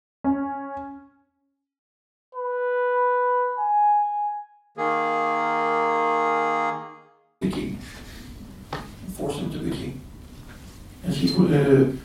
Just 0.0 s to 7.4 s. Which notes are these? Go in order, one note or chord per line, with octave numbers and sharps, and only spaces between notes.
C#4
B4
G#5
D#3 A#3 G#4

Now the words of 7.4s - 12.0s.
be king. Force him to be king. And he uh,